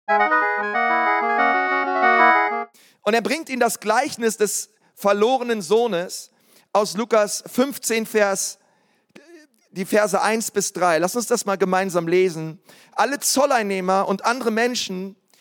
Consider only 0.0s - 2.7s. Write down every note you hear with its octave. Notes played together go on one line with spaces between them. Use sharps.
G#3 E5 G#5
D#5 F#5
D#4
B4 D#5
G#4
G#3
G#5
A#3 D#5 F#5
E4
G#4
A#3
G#5
C#4 D#5 F#5
F#4
C#4
F#4
E5
A#3 D#5 F#5
E4
G#4
A#3